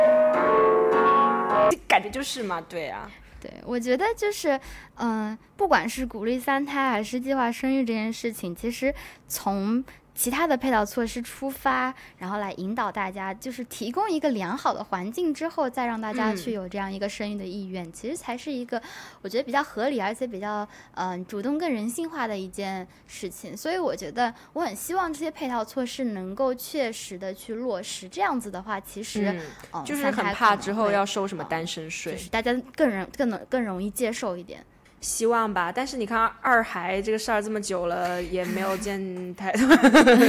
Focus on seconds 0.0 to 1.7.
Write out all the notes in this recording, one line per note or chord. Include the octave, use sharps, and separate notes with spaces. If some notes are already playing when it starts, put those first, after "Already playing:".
Already playing: D#3 G#3 B3
F#2 D3 F3
C#3 F#3 A#3 C#4
A2 E3 G#3 C4